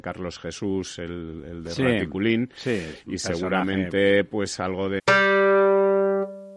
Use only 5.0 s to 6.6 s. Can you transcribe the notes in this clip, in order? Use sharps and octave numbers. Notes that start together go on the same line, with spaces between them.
G3